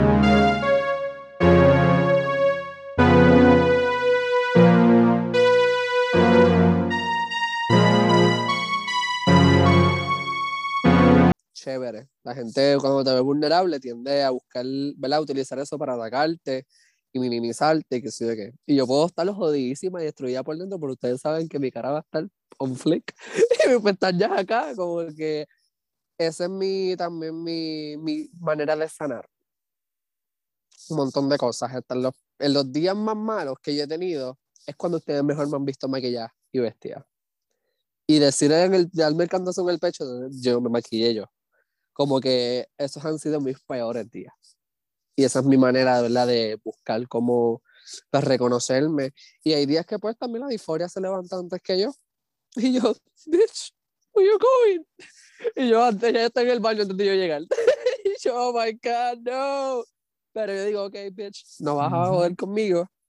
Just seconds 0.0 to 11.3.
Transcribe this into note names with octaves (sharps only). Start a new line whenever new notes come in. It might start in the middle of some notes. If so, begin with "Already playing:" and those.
Already playing: D#2 C#3 G#3
F5
C#5
F2 C#3 F3 C#5
F2 C#3 F3 B3 B4
A#2 F3 A#3
B4
F#2 F3 A#3
A#5
A#5
A#2 F3 G#3 B5
B5
C#6
B5
F#2 C#3 F3 B5
C#6
F2 C#3 F3 B3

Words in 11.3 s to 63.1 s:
chévere. La gente cuando te ve vulnerable tiende a buscar, ¿verdad? Utilizar eso para atacarte y minimizarte, que sé yo qué. Y yo puedo estar jodidísima y destruida por dentro, pero ustedes saben que mi cara va a estar on flick y mis pestañas acá, como que esa es mi, también mi, mi manera de sanar. Un montón de cosas. En los, en los días más malos que yo he tenido, es cuando ustedes mejor me han visto maquillada y vestida. Y decir en el, darme el en el pecho, yo me maquillé yo. Como que esos han sido mis peores días. Y esa es mi manera, ¿verdad? De buscar cómo pues, reconocerme. Y hay días que pues también la disforia se levanta antes que yo. Y yo, bitch, where you going? Y yo antes ya está en el baño antes de yo llegar. y yo, oh my God, no. Pero yo digo, ok, bitch, no vas a joder conmigo.